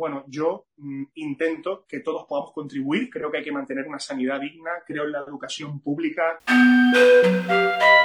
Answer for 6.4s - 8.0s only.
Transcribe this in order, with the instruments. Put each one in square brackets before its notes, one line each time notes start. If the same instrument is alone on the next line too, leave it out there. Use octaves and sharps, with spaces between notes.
[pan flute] B3 [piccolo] G6
[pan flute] B4
F#3
[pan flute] G4 [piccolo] F5
[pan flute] D#5 [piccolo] B5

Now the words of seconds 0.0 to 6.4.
Bueno, yo mm, intento que todos podamos contribuir. Creo que hay que mantener una sanidad digna. Creo en la educación pública.